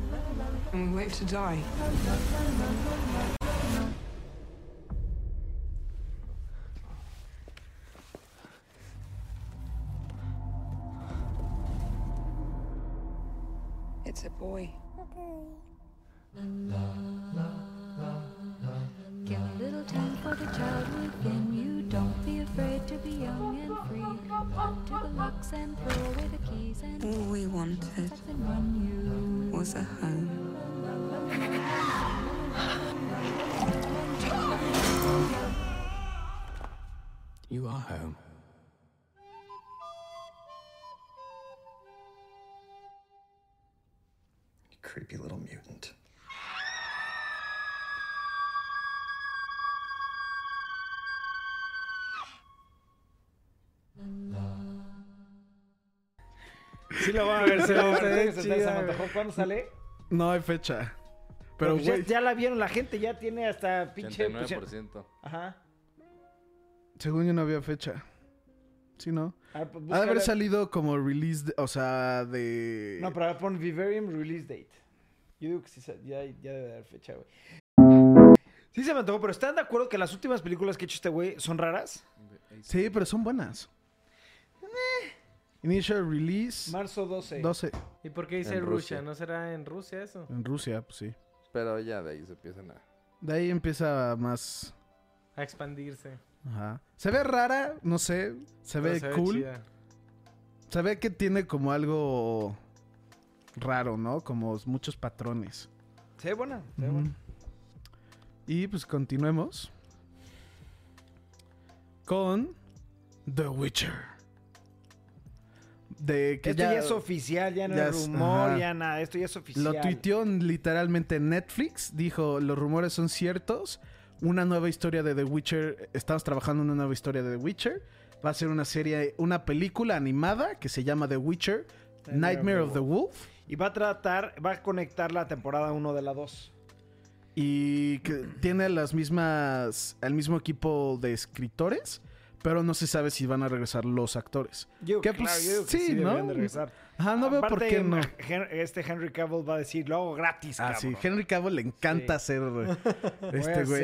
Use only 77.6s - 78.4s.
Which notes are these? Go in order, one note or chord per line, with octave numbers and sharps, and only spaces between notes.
C3
G#3 B3 E4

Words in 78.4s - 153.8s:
Sí se me antojó, pero ¿están de acuerdo que las últimas películas que ha hecho este güey son raras? Sí, pero son buenas. Initial release Marzo 12. 12 ¿Y por qué dice En Rusia? Rusia. ¿No será en Rusia eso? en Rusia, pues sí. Pero ya de ahí se empiezan a... De ahí empieza más. A expandirse. Ajá. Se ve rara, no sé. Se Pero ve cool. chida. Se ve que tiene como algo raro, ¿no? Como muchos patrones. Se ve buena. Se ve buena. Y pues continuemos con The Witcher. De que Esto ya, ya, es oficial, ya no ya es rumor, ajá. ya nada. Esto ya es oficial. lo tuiteó en- literalmente en Netflix. Dijo, los rumores son ciertos. Una nueva historia de The Witcher. Estamos trabajando en una nueva historia de The Witcher. Va a ser una serie, una película animada que se llama The Witcher. Nightmare of the Wolf. Y va a tratar, va a conectar la temporada 1 de la 2. Y que tiene las mismas. el mismo equipo de escritores. Pero no se sabe si van a regresar los actores. Yo, Que, claro, pues, yo digo que sí, sí, ¿no? de regresar. Ajá, no veo por qué no. Este Henry Cavill va a decir, lo hago gratis, Ah, cabrón. sí, Henry Cavill le encanta Sí. hacer este güey.